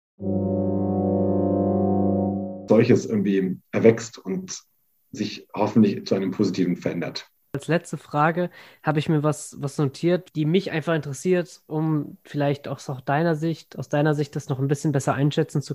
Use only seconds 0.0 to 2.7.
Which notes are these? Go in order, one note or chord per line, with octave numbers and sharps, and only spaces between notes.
G2 F3 F#3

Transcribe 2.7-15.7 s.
solches irgendwie erwächst und sich hoffentlich zu einem Positiven verändert. Als letzte Frage habe ich mir was, was notiert, die mich einfach interessiert, um vielleicht auch aus deiner Sicht, aus deiner Sicht das noch ein bisschen besser einschätzen zu